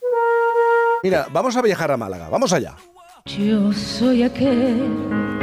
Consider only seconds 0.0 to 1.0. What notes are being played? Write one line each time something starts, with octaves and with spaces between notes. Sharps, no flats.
B4
A#4
A#4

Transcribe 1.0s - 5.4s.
mira, vamos a viajar a Málaga. Vamos allá. Yo soy aquel